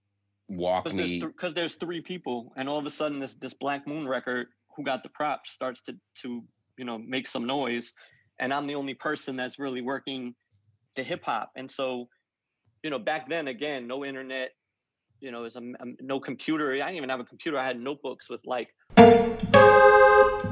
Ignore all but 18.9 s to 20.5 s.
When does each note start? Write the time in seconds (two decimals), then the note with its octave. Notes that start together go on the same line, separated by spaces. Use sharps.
18.98 A3 A#3
19.54 G#4 C5 C#5